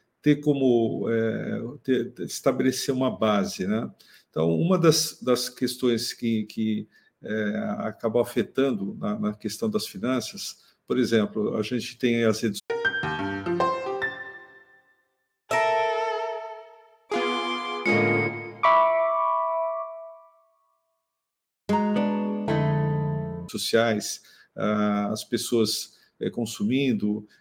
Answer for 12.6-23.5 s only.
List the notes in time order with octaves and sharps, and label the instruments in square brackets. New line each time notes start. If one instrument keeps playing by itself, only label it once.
[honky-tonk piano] A#4
G6
D#2
G2
F3
C5
G4
A6
[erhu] A4 [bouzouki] A#4 E5
[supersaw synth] B3 F4 G#4 [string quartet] C6 D6
[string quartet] A2 D3 A#3 [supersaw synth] G#3 C#4 D#5 [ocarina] F4 [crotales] C#7
[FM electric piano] E5 B5 C#6 D6
[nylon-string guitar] G#3 [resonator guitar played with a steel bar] F#4 A#5
[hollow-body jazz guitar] B3 D4
[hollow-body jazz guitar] F2 D#4 [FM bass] D3 [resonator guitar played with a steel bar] A3 E4 D#5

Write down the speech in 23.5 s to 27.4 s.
sociais, as pessoas eh, consumindo.